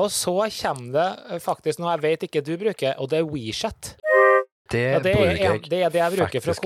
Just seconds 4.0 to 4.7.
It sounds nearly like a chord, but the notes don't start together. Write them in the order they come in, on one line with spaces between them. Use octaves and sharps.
D#5 C5 G4